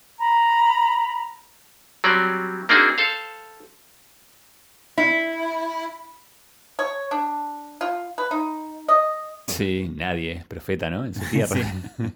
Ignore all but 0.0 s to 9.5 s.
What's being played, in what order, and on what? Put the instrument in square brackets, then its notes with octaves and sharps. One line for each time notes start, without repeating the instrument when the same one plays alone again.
[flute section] A#5 B5
[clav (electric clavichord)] F#3 G3 C4 C#4 D5
A#3 C4 D4 D#4 F#4 G#4
A4 C5 F5
[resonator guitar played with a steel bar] E4
[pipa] C#5
D4
F4
B4
D#4
D#5